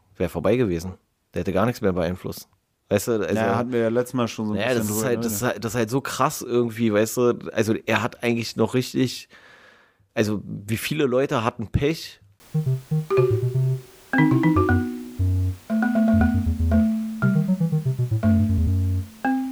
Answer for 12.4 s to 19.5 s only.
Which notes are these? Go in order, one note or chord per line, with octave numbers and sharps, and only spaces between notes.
D#3
C3
D#3
G4
C3 F#4
A2
B2
C3
C4
D#3 D#4
C3 E4
E3 D#4
F#2 F#4
F#2 B3
F#2
A3
B3
A3
A3
F#2
E2 B3
F#2
E2
E2
A3
C3 G3
D#3
F#3
E3
D#3
C3
B2
A2
G2 A3
F#2
G2
F#2
E2
F#2
C4